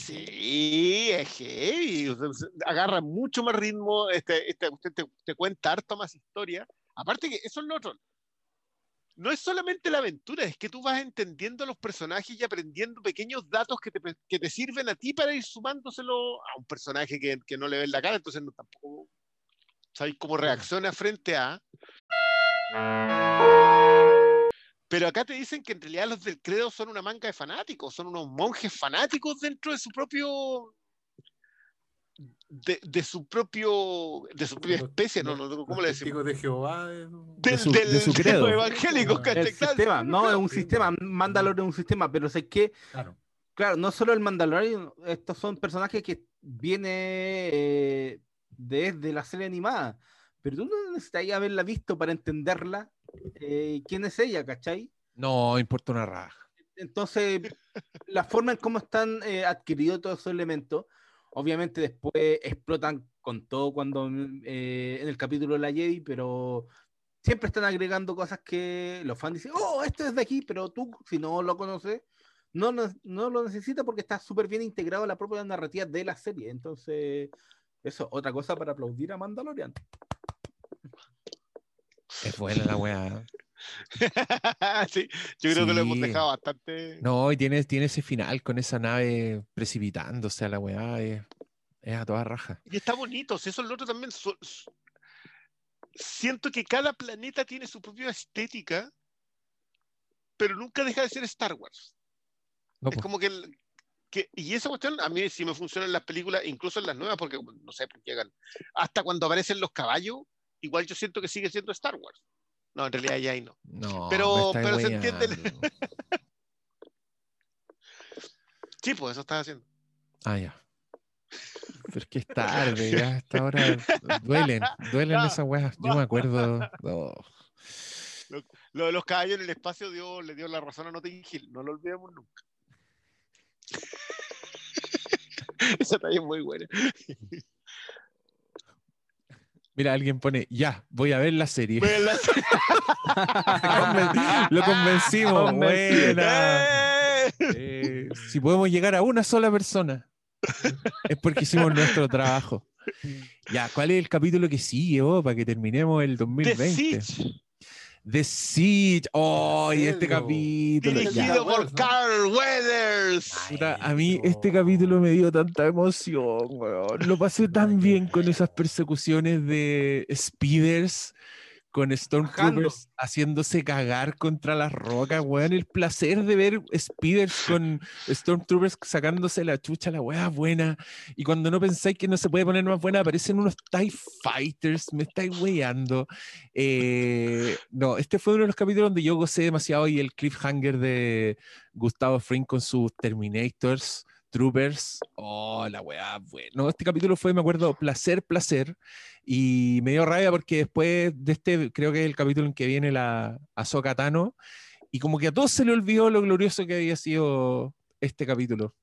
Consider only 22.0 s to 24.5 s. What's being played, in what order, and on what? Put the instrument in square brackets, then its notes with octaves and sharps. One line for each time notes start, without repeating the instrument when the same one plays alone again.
[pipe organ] E5 F5 F6
A2
E3 C#5 G#5
[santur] A#4 D#6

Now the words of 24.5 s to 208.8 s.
Pero acá te dicen que en realidad los del credo son una manga de fanáticos, son unos monjes fanáticos dentro de su propio. De, de su propio. de su propia especie, no, ¿cómo le decimos? de Jehová. de- Del, su- del- de su de credo. El Claro, sistema, no, es un sistema. Mandalorian es un sistema, pero sé que, Claro. claro, no solo el Mandalorian, estos son personajes que viene eh, desde la serie animada, pero tú no necesitas haberla visto para entenderla. eh, ¿Quién es ella, cachai? No, importa una raja. Entonces, la forma en cómo están eh, adquiridos todos esos elementos, obviamente después explotan con todo cuando eh, en el capítulo de la Jedi, pero siempre están agregando cosas que los fans dicen, oh, esto es de aquí, pero tú, si no lo conoces, no, no, no lo necesitas porque está súper bien integrado a la propia narrativa de la serie. Entonces, eso, otra cosa para aplaudir a Mandalorian. Es buena la weá. sí, yo creo que lo hemos dejado bastante. No, y tiene, tiene ese final con esa nave precipitándose a la weá. Es, es a toda raja. Y está bonito, si eso es lo otro también. su- siento que cada planeta tiene su propia estética, pero nunca deja de ser Star Wars. No, es po. como que, el- que. Y esa cuestión a mí sí me funciona en las películas, incluso en las nuevas, porque no sé, porque llegan. Hasta cuando aparecen los caballos, igual yo siento que sigue siendo Star Wars. No, en realidad ya ahí no. No, Pero- pero se entiende el-. Sí, pues eso estás haciendo. Ah, ya. Pero es que es tarde, ya a esta hora duelen, duelen esas weas. Yo me acuerdo. no. Lo de los caballos en el espacio dio, le dio la razón a Notting Hill, no lo olvidemos nunca. Esa también es muy buena. Mira, alguien pone, ya, voy a ver la serie. La- Lo convencimos. Buena. ¡Eh! Eh, si podemos llegar a una sola persona, es porque hicimos nuestro trabajo. Ya, ¿cuál es el capítulo que sigue, oh, para que terminemos el The 2020? The Siege. Oh, y este capítulo. ya. dirigido por. Carl Weathers. Puta, a mí este capítulo me dio tanta emoción, weón. Lo pasé tan bien con esas persecuciones de speeders, con Stormtroopers haciéndose cagar contra las rocas, weón. El placer de ver speeders con Stormtroopers sacándose la chucha, la weá buena. Y cuando no pensáis que no se puede poner más buena, aparecen unos TIE Fighters, me estáis weando. Eh, no, este fue uno de los capítulos donde yo gocé demasiado y el cliffhanger de Gustavo Fring con sus Terminators, Troopers. Oh, la weá, bueno. Este capítulo fue, me acuerdo, placer, placer. Y me dio rabia porque después de este, creo que es el capítulo en que viene la Ahsoka Tano. Y como que a todos se le olvidó lo glorioso que había sido este capítulo.